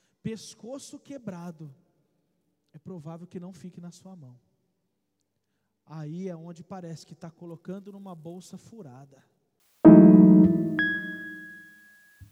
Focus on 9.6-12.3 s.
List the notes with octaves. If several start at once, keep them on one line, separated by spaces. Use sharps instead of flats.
E3 F#3 G#3 A3 D#4 E4
G#6